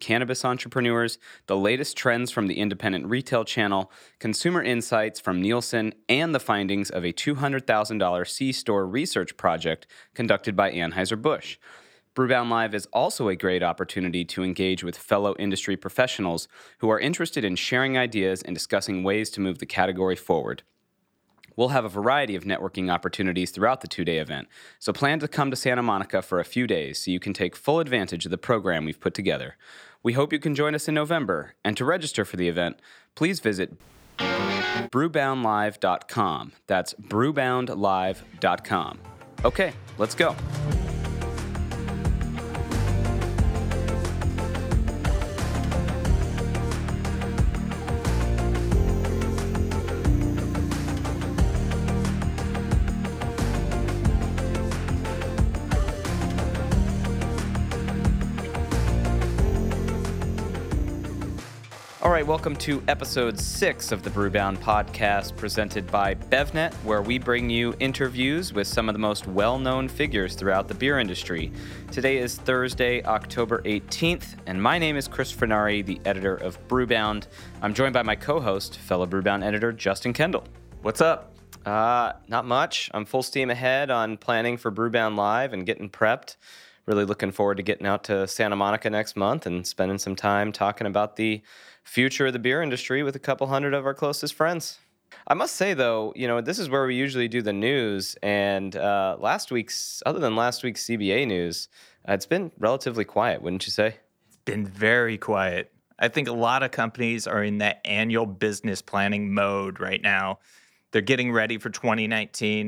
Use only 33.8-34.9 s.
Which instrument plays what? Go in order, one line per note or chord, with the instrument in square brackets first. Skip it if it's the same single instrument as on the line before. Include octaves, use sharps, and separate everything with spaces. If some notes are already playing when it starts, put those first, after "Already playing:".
[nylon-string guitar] F#2 C#3 [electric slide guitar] F3 A#3
[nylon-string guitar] G2 G3
[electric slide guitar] F4 G#4 D5
F#4 G#4
[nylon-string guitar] A#2 G3 G4